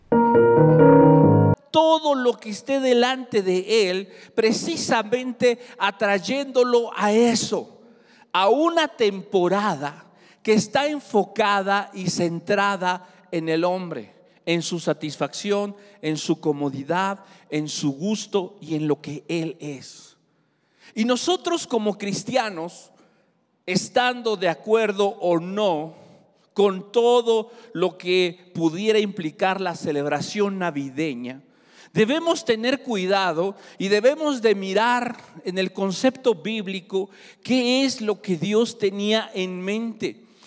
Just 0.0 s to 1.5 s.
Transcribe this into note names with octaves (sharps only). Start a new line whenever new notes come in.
A#3 A#4
A#2 A#4
D#3 B4
B4
C#4 A#4
D#3
G#2